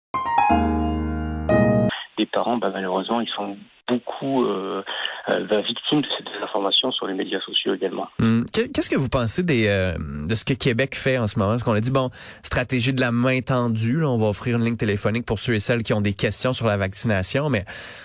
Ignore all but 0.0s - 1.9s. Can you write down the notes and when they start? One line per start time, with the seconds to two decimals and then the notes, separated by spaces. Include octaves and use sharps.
0.14 C6
0.26 A#5
0.38 G#5
0.50 D#2 D#3 G#3 F5
1.49 C2 A#2 G#3 D#5